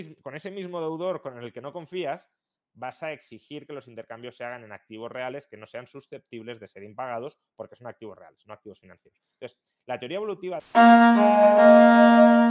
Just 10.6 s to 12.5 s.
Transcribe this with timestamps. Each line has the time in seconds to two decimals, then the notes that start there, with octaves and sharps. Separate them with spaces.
10.75 A#3 F5
11.16 G#3
11.36 D#5
11.57 A#3 D#5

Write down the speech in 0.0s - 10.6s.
con ese mismo deudor con el que no confías, vas a exigir que los intercambios se hagan en activos reales que no sean susceptibles de ser impagados porque son activos reales, no activos financieros. Entonces, la teoría evolutiva